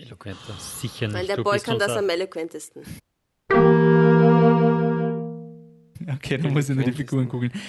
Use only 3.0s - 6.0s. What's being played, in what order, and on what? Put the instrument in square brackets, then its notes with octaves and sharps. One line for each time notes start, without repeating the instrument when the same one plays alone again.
[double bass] E3 A#3 [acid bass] G4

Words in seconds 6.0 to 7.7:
Okay, dann muss ich nur die Figuren googeln.